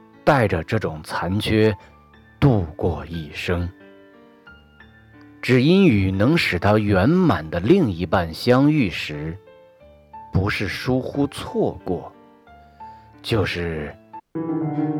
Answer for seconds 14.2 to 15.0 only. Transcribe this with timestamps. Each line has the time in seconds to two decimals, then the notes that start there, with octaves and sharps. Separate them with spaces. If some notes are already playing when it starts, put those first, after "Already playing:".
14.35 E3
14.48 D#3
14.61 D3
14.78 D#3